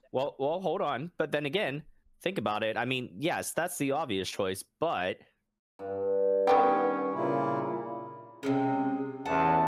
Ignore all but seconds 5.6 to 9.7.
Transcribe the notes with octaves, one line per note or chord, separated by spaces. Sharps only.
G2
D#3 B3 C#4 G4
A#2 C#3 A#3 E4
C3 F3 G#3 C#4
A1 E2 F#5 A5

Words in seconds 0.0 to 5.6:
well, well, hold on. But then again, think about it. I mean, yes, that's the obvious choice, but